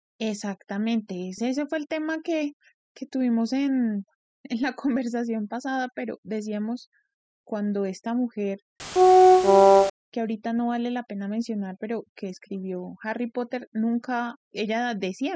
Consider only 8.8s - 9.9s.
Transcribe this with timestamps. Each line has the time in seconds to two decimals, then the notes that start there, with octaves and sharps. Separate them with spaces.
8.96 F#4
9.45 G3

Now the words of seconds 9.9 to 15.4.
que ahorita no vale la pena mencionar, pero que escribió Harry Potter, nunca, ella decía,